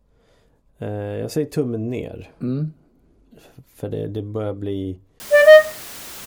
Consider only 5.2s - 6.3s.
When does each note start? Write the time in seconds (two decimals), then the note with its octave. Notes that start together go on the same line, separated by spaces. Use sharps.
5.32 D5
5.46 D#5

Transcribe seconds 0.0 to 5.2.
Eh, jag säger tummen ner. Mm. För det, det börjar bli